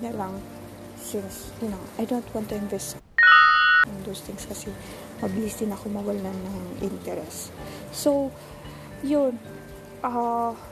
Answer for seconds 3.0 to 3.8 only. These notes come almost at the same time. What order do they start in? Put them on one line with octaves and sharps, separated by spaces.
A#6 F#6 E6 D#6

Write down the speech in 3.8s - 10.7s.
in those things kasi mabilis din ako mawalan ng interest. So, yun, uh,